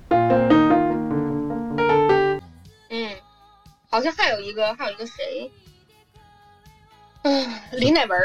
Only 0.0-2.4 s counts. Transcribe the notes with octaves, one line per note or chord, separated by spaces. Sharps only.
A#2 F4
A#3 C4
D#3 D#4
D#3 F4
A#3
D3
D3
A#3
D3
A#4
D3 A4
D3 G4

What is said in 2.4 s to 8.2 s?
嗯，好像还有一个，还有一个谁？嗯，李乃文。